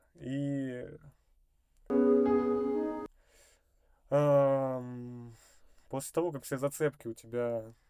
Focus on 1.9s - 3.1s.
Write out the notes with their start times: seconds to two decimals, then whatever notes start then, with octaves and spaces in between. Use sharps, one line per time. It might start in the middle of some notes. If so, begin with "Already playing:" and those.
Already playing: B3 C#4 G#4
2.25 B3 G#4
2.59 C#4
2.75 D#4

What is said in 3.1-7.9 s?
после того, как все зацепки у тебя